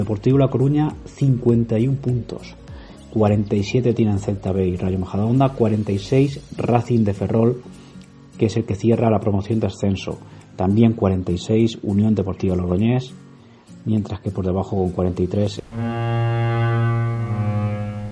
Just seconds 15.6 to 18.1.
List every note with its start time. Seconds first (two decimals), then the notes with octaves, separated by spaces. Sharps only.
15.75 A#2
17.17 G#2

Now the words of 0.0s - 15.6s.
Deportivo La Coruña 51 puntos. 47 tienen Celta B y Rayo Majadahonda, 46 Racing de Ferrol, que es el que cierra la promoción de ascenso. También 46 Unión Deportiva Logroñés, mientras que por debajo con 43